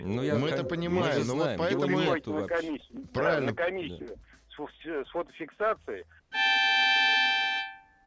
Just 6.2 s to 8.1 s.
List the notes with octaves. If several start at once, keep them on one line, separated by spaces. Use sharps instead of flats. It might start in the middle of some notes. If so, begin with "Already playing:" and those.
G5 A5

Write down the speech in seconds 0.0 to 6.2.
Ну, я Мы это понимаем, мы но вот знаем, его поэтому- Приходите нету на вообще. комиссию, Правильно. Да, на комиссию фо- с фотофиксацией